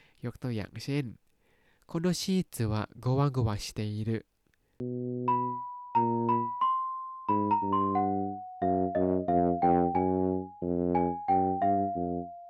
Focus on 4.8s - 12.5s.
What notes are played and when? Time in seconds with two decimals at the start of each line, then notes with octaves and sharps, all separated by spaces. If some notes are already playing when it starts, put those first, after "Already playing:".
Already playing: B2
5.28 B5
5.95 A#2 A#5
6.29 B5
6.61 C6
7.29 G#2 B5
7.51 A#5
7.62 G2
7.73 C6
7.95 F#5
8.62 F#2 F5
8.95 F#2 D#5
9.28 F2 F5
9.62 F2 G5
9.95 F#2 G#5
10.62 F2
10.95 G#5
11.28 F#2 G5
11.62 G2 F5
11.96 F2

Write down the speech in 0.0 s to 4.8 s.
ยกตัวอย่างเช่นこのシーツはゴワゴワしている